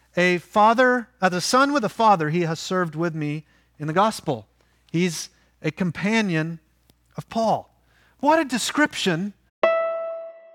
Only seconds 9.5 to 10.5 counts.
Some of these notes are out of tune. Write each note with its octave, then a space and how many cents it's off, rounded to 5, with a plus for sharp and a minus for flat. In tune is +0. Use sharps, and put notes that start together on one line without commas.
E5 +0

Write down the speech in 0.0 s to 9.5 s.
a father, as a son with a father, he has served with me in the gospel. He's a companion of Paul. What a description